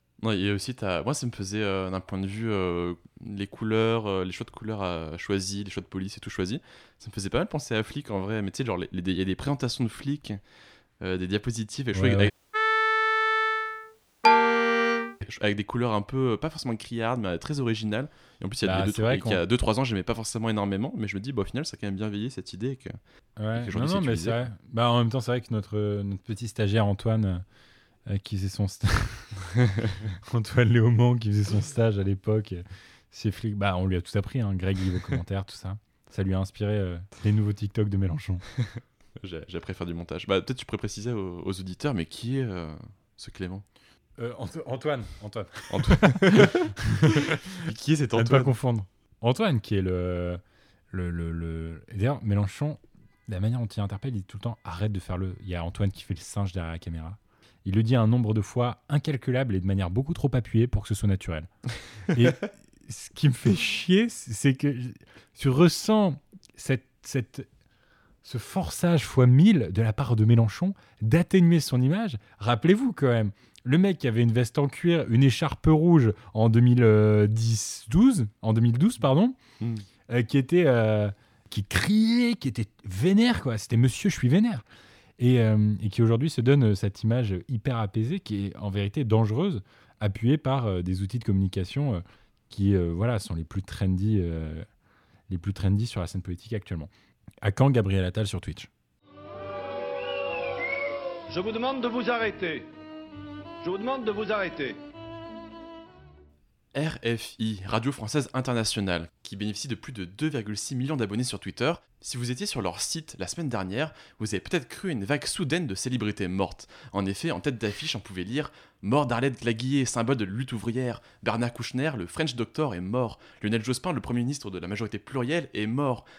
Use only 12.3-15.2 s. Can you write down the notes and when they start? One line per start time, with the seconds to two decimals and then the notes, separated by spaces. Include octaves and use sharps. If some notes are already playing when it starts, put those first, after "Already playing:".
12.55 A4
14.25 A#3 G4 A5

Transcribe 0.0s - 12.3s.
Non, et aussi, moi, ça me faisait, d'un point de vue, les couleurs, les choix de couleurs choisis, les choix de police et tout choisi, ça me faisait pas mal penser à Flick en vrai. Mais tu sais, il y a des présentations de Flick, euh, des diapositives, et je Ouais, trouvais ouais.